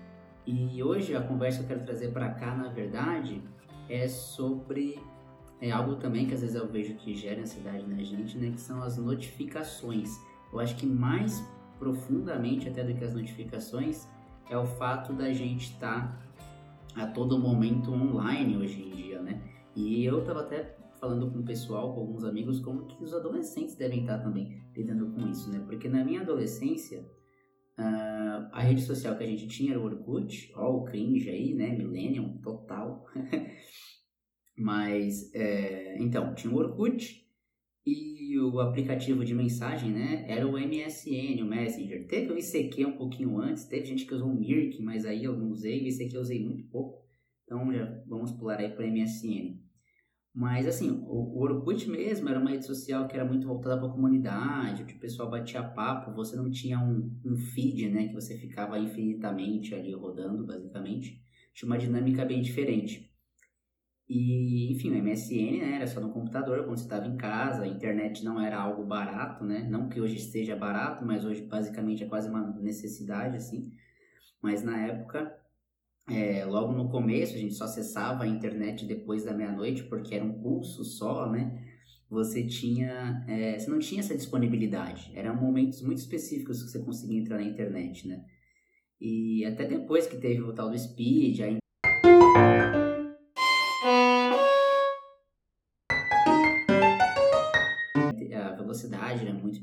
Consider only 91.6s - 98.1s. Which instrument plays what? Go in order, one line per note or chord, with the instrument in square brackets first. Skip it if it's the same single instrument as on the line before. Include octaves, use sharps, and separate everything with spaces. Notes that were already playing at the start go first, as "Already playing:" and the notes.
[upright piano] C7
F4
B5
A#1
G6
D4
[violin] C6
B3
C#5
[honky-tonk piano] B6
G#5
D#4
C7
G3
A5
F#5
C#5
D#5
A#6
D3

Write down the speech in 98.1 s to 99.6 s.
a, a velocidade era muito